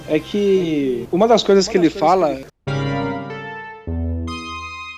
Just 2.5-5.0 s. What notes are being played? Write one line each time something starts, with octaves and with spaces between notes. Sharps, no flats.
G#1 C#3 G3 A#4 F5 B5
A4
E2
C6 D#6